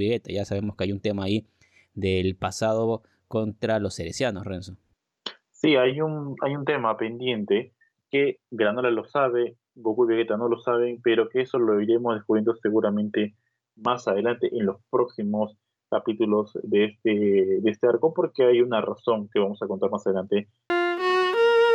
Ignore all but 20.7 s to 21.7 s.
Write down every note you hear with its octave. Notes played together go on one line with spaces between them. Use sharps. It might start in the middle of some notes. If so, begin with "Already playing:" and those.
Already playing: F4
F#4
A#4